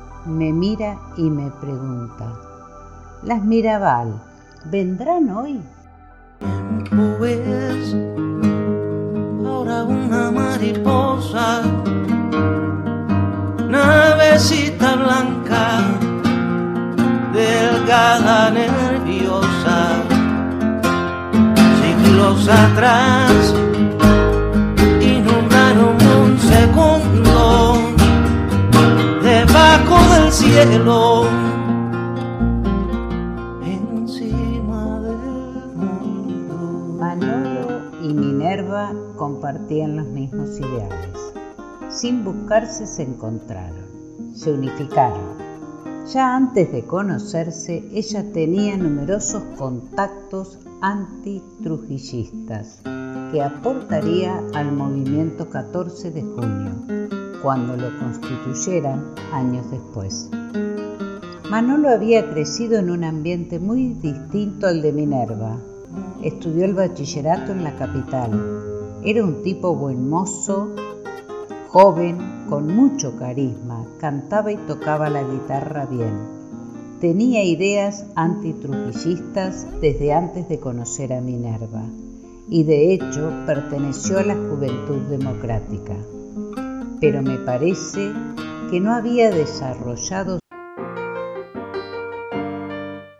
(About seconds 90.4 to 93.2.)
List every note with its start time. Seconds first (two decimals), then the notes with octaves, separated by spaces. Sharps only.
90.51 F4
90.77 A#2 F3 A#3 G4
90.96 A#4
91.15 C5
91.35 G4
91.55 G2 G3 A#3
91.74 G4
91.93 A#4
92.12 A#4
92.32 G2 D3 G3 A#3 F5
92.70 D5